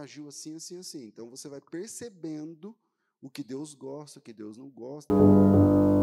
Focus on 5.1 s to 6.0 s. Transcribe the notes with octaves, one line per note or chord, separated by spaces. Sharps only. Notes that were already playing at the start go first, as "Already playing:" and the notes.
Already playing: G2 G#4
G1
G1